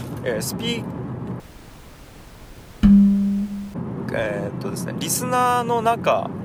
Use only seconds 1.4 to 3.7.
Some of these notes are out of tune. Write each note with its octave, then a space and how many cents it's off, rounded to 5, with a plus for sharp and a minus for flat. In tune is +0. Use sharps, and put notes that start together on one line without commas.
G3 +30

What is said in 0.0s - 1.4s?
えー、スピー